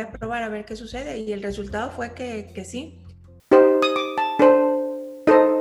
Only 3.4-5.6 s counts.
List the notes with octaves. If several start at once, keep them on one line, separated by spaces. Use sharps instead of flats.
D#4 G4 C5
D#6
D6
A5
D4 A4 C5
D#4 A4 C5 D#5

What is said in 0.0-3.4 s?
a probar a ver qué sucede. Y el resultado fue que, que sí.